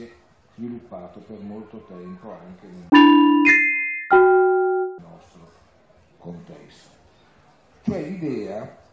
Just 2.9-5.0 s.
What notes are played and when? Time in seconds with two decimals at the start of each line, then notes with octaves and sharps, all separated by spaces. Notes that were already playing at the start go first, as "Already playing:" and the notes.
2.92 D4 E4 B5 A6 F7
3.45 A6 A#6 C7 D#7
4.11 F#4 G5 F6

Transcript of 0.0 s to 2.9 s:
è sviluppato per molto tempo anche nel